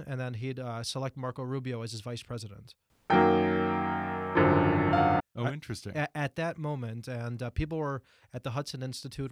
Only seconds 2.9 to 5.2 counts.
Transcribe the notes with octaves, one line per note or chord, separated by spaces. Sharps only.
F#2 D#3 F#3 A#3 G5
G#1 F#2 D3 F3
F5
F#5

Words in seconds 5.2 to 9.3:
Oh, interesting. at, at that moment, and uh, people were at the Hudson Institute